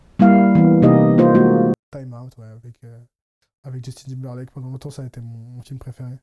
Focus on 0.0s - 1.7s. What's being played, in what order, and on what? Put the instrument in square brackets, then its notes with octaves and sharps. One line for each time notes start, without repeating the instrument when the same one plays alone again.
[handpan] G3 A#3 E4 F5
E3 B3
C3 A#3 D#4 G4 D#5
A#3 F4 C5
G#3 A#3 F#4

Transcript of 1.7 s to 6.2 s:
Time Out, ouais, avec, euh, avec Justin Timberlake. Pendant longtemps, ça a été mon, film préféré.